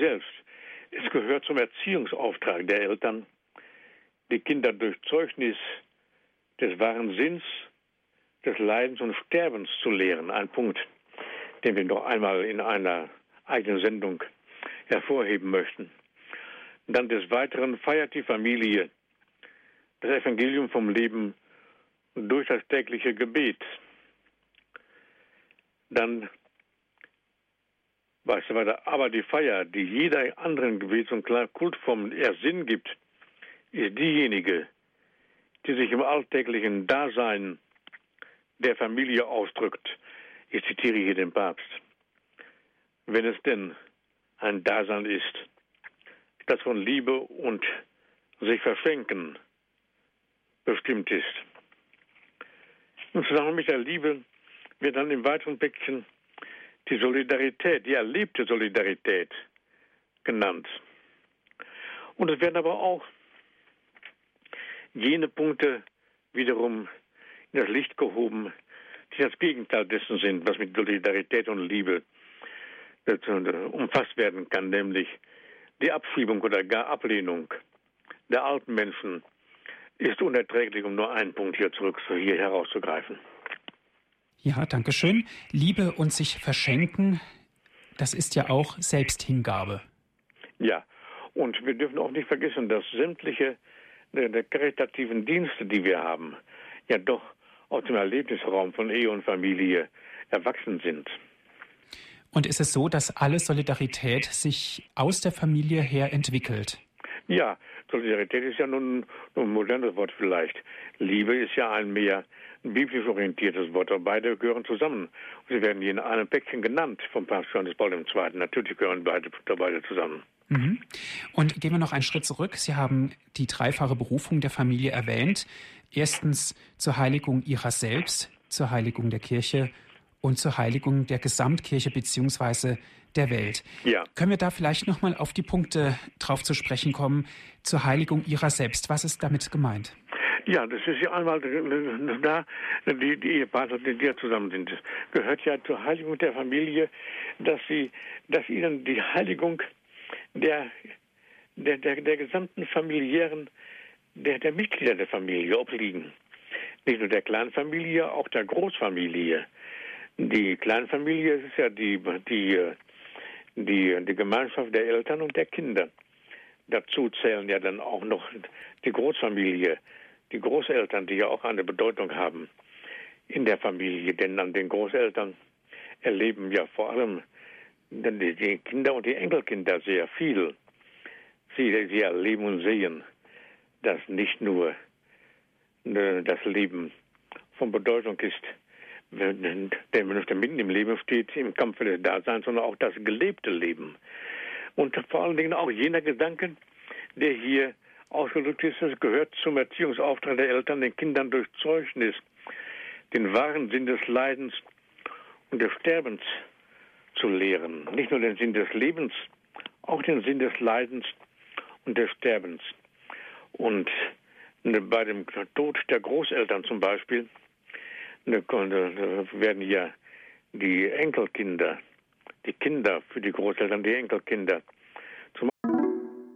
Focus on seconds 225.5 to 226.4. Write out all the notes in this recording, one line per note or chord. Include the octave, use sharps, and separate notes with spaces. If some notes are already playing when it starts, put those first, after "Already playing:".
A#3 B3 D4 E4 F#4